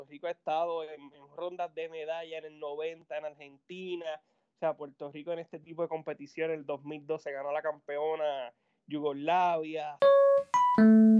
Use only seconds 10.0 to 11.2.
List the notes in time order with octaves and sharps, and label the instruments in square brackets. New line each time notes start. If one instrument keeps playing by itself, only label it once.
[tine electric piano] C#5
B5
A3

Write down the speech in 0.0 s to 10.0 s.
Rico ha estado en, en, rondas de medalla en el 90 en Argentina. O sea, Puerto Rico en este tipo de competición en el 2012 ganó la campeona Yugoslavia,